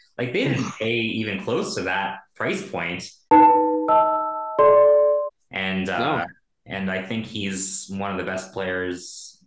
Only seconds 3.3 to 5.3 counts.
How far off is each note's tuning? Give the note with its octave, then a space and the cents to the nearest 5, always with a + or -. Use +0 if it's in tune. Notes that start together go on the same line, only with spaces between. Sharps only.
D#4 +0 B4 -5 A5 +15
D#5 +30 A5 +0 E6 +0
A4 -35 D5 +0 C6 +0